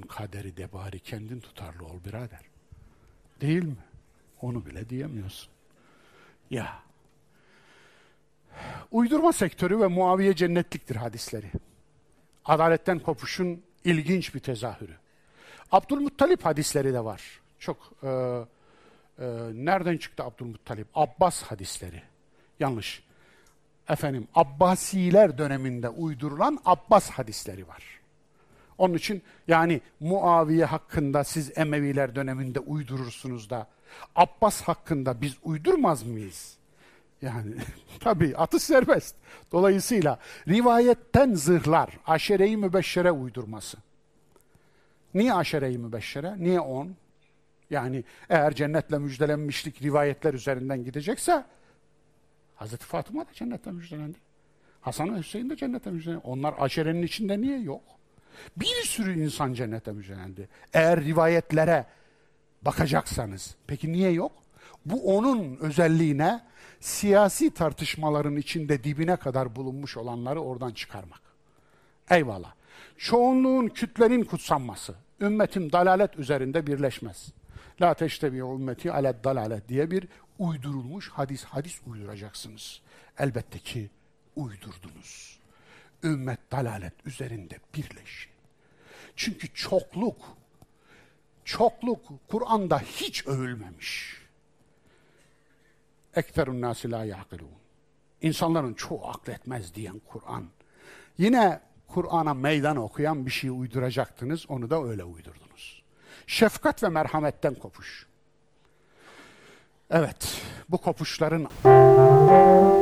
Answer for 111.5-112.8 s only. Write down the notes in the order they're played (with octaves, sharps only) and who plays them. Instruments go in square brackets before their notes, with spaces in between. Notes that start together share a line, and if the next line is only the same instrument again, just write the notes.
[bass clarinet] C3 [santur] F4 G4
[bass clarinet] C3
C#3
D3
[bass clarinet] F#3 [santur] F4 G4
[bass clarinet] F#3
G3